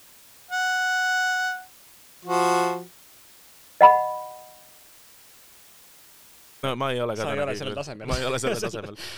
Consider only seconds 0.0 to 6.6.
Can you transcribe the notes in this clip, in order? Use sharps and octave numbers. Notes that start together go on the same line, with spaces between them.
F#5
F3 F#4
D#5 F#5 B5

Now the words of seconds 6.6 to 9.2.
no ma ei ole ka sa ei ole sellel tasemel. ma ei ole sellel tasemel.